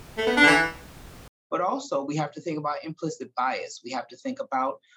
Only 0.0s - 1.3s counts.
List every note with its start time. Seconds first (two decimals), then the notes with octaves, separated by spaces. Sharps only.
0.18 A3
0.27 B3
0.37 D4
0.43 D3
0.47 E3